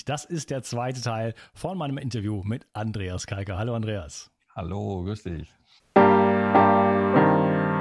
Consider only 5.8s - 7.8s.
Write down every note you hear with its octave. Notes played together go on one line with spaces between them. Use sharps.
G2 G3 A#3 G4
G2 G3 A#3 G4
G2 D#3 C4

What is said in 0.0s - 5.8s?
Das ist der zweite Teil von meinem Interview mit Andreas Kalker. Hallo Andreas. Hallo, grüß dich.